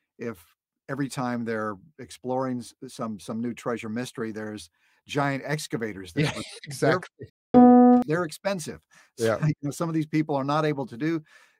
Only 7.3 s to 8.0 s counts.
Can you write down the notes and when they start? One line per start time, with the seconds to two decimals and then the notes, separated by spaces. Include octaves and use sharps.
7.54 B3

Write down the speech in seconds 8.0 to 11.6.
they're expensive. Yeah. So, you know, some of these people are not able to do